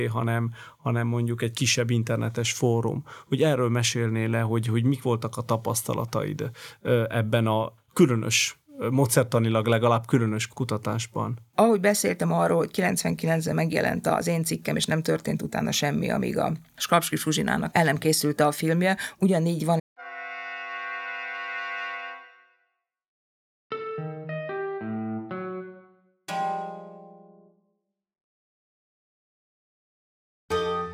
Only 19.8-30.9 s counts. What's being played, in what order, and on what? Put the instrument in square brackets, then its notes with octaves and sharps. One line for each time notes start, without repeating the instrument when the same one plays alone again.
[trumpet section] C4 F#4 B4 F5
[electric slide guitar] A4
D#3
D#5
G4
A2
F#3
[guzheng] F3 G3 G#3
[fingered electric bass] F2 [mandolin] G4 D#5 [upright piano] A4